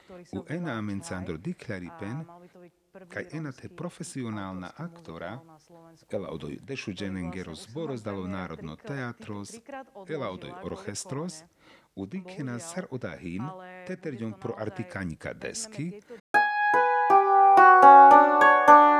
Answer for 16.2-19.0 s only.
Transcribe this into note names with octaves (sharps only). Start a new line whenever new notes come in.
G#5
B4
G4
F#4
C#4
D4
C#5
D4